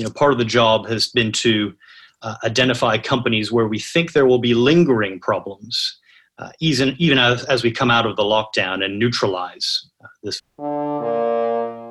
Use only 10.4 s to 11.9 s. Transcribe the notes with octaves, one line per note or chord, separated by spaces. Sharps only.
D3
A#2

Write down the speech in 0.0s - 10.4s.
You know, part of the job has been to uh, identify companies where we think there will be lingering problems, uh, even, even as, as we come out of the lockdown and neutralize uh, this